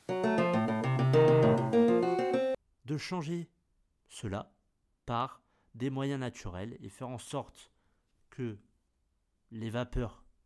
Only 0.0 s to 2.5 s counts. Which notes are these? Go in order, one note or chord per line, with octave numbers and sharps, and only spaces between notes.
F#3
A3
F3
A2
A2
C3
C3
D#3
C3
A2
A2
A#3
F3
F#4
C4
C4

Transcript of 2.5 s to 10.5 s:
de changer cela par des moyens naturels et faire en sorte les vapeurs